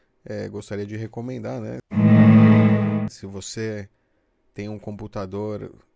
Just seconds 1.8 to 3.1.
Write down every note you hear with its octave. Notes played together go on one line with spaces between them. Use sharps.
A2 D#3 E3 G#3 A3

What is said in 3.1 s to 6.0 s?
Se você tem um computador